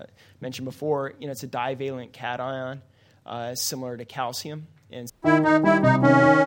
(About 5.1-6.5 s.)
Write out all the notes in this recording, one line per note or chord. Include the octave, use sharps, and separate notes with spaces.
D#3 E4
D#3 D#4
G3 E4
C3 D#4
D#3 C#4
D#3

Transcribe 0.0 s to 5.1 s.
uh, mentioned before, you know, it's a divalent cation, uh, similar to calcium, and